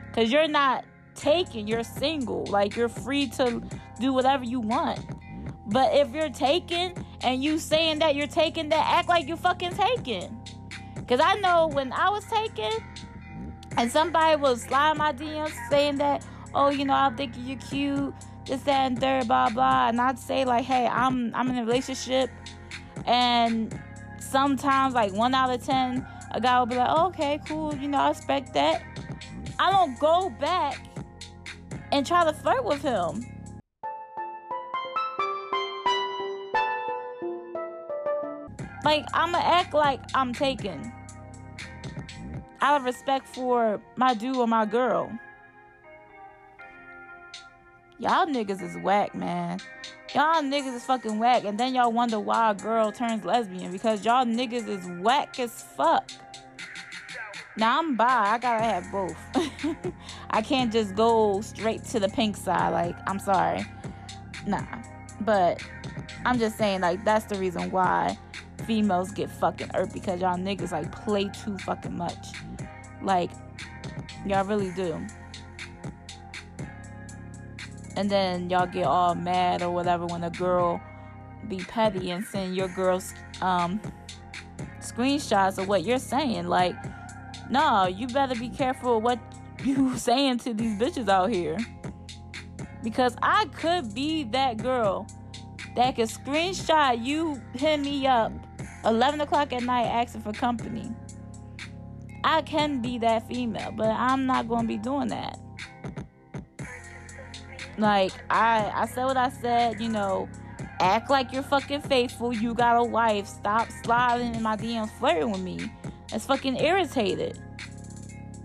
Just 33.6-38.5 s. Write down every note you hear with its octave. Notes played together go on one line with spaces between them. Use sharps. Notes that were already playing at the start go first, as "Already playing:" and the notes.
C5 A5
F4 A5
C5 B5
C6
C5
E6
G4 D6
G4 C6
G4 B5
G4
B4 A5
B4
F4
B4 E5
C5 D5
D5
D4 E5